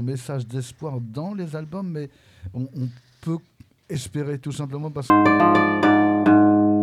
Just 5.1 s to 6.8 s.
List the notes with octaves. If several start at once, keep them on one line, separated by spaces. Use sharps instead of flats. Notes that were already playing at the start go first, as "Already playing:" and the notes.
Already playing: G#2 C5
D5
F3
D5
G#2 D5
G#2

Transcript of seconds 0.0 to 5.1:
message d'espoir dans les albums, mais on, on, peut espérer tout simplement parce